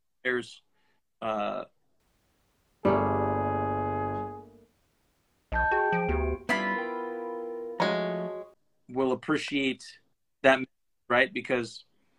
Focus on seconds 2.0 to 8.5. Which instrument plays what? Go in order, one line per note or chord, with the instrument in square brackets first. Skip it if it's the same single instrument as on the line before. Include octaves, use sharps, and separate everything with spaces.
[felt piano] G1 [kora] G3 A3 A#3 [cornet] G#4
[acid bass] A#1 [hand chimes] D#5 A5 G6
[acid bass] F#4 [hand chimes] G#4 G5
[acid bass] F3 [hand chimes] D7
[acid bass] D2 [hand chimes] B3 F#4 G4
[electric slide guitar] G3 C#4 D4 [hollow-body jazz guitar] B3 [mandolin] E4 F4 B5
[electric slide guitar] A#4 G5
[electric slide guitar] F3 A3 [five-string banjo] G#3 C#4 [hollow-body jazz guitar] F#4 A#5